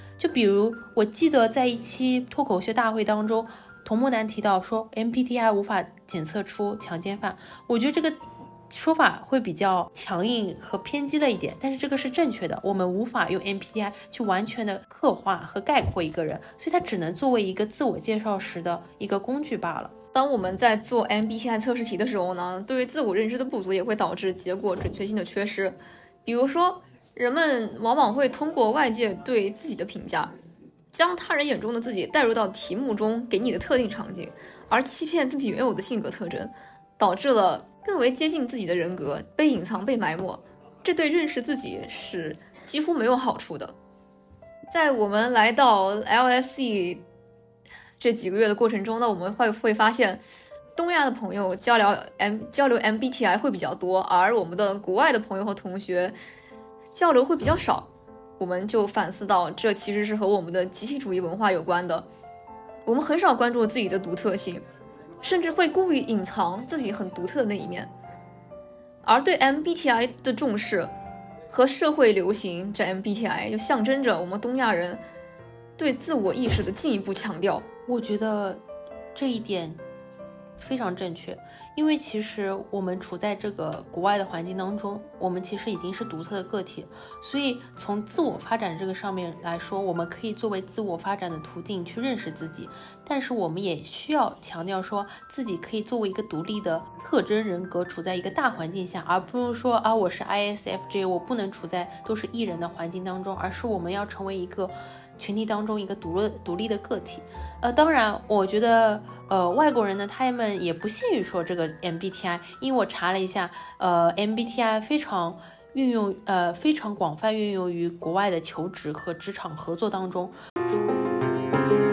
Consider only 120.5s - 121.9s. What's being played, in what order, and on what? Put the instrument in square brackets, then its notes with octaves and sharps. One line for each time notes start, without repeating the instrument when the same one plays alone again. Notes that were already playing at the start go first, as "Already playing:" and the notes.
[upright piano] B2 [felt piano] F4
[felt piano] G#3
C4
F4
[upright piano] C3 [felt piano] F4
[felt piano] F4
[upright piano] C#3 [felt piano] C4
[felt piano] G#3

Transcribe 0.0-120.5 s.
就比如我记得在一期脱口秀大会当中，童木男提到说 MBTI 无法检测出强奸犯，我觉得这个。说法会比较强硬和偏激了一点，但是这个是正确的。我们无法用 MBTI 去完全的刻画和概括一个人，所以它只能作为一个自我介绍时的一个工具罢了。当我们在做 MBTI 测试题的时候呢，对于自我认知的不足也会导致结果准确性的缺失。比如说，人们往往会通过外界对自己的评价，将他人眼中的自己带入到题目中给你的特定场景，而欺骗自己原有的性格特征，导致了。更为接近自己的人格被隐藏、被埋没，这对认识自己是几乎没有好处的。在我们来到 LSE 这几个月的过程中呢，我们会会发现，东亚的朋友交流 M 交流 MBTI 会比较多，而我们的国外的朋友和同学 交流会比较少。我们就反思到，这其实是和我们的集体主义文化有关的。我们很少关注自己的独特性。甚至会故意隐藏自己很独特的那一面，而对 MBTI 的重视 和社会流行，这 MBTI 就象征着我们东亚人 对自我意识的进一步强调。我觉得这一点。非常正确，因为其实我们处在这个国外的环境当中，我们其实已经是独特的个体，所以从自我发展这个上面来说，我们可以作为自我发展的途径去认识自己，但是我们也需要强调说自己可以作为一个独立的特征人格，处在一个大环境下，而不是说啊我是 ISFJ，我不能处在都是艺人的环境当中，而是我们要成为一个。群体当中一个独立独立的个体，呃，当然，我觉得，呃，外国人呢，他们也不屑于说这个 MBTI，因为我查了一下，呃，MBTI 非常 运用，呃，非常广泛运用于国外的求职和职场合作当中，